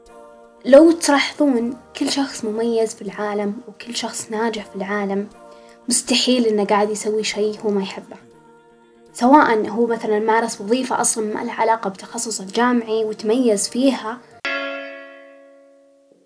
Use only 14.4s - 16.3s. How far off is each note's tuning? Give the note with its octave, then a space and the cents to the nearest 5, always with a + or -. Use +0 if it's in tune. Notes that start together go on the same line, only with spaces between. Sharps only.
C#4 +0 F4 +0 E5 +5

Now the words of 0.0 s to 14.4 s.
لو تلاحظون كل شخص مميز في العالم وكل شخص ناجح في العالم مستحيل إنه قاعد يسوي شي هو ما يحبه. سواء هو مثلا مارس وظيفة أصلا ما لها علاقة بتخصصه الجامعي وتميز فيها